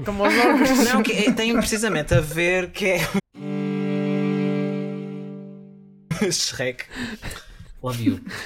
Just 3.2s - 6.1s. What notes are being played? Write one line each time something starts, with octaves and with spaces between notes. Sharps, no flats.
D3 G3